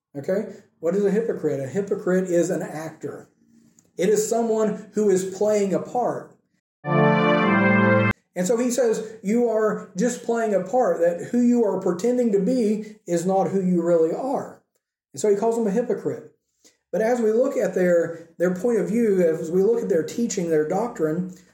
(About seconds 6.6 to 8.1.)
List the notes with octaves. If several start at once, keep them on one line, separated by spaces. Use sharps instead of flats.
D3 F3 A3 D5
D5
A2 G3 C5
C5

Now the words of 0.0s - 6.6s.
Okay? What is a hypocrite? A hypocrite is an actor. It is someone who is playing a part.